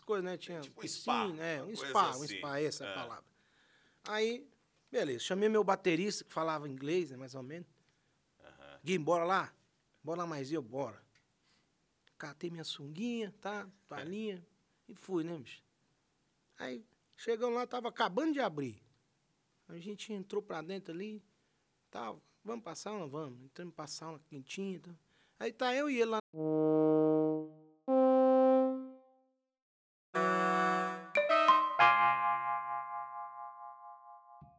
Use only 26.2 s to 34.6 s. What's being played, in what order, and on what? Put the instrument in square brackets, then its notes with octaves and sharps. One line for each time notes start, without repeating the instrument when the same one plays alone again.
[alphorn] D#3
C4
[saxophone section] E3 F#3
[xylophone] D5 D7
[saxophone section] D#4 D#5 E5
[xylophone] C6
[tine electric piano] F5 G#5 C6 D6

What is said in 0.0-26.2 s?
coisas, né? Tinha tipo um spa, piscina, é, um spa, um assim. spa, essa é a É. palavra. Aí, beleza, chamei meu baterista, que falava inglês, né, mais ou menos. Aham. Gui, bora lá? Bora lá mais eu, bora. Catei minha sunguinha, tá? Toalhinha. E fui, né, bicho? Aí, chegando lá, tava acabando de abrir. A gente entrou pra dentro ali, tal. Vamos pra sauna? Vamos. Entramos pra sauna quentinha. Tá. Aí tá eu e ele lá